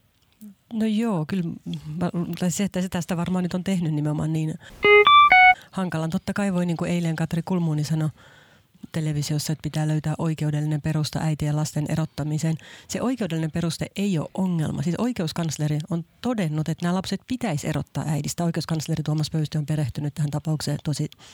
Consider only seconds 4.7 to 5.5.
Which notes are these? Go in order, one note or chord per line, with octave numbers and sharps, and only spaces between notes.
G#4
D6
F#5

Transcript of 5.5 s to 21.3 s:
hankalan. Totta kai voi, niin kuin eilen Katri Kulmuuni sanoi televisiossa, että pitää löytää oikeudellinen perusta äitien ja lasten erottamiseen. Se oikeudellinen peruste ei ole ongelma. Siis oikeuskansleri on todennut, että nämä lapset pitäisi erottaa äidistä. Oikeuskansleri Tuomas Pöysti on perehtynyt tähän tapaukseen tosi